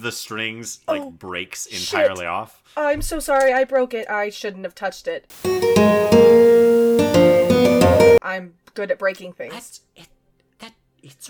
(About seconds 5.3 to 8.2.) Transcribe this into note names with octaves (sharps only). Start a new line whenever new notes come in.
F#4
A#4
G#3
A#3
D4
F3
B3
D5
F2
A#4